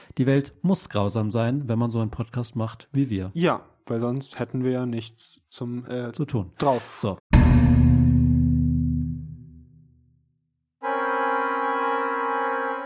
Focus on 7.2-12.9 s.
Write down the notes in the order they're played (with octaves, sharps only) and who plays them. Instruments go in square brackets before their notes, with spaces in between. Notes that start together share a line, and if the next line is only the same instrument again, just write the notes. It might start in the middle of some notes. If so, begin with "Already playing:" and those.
[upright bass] D#2 B2
[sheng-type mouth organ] C4 C#4 A#4 C5 G#5 B5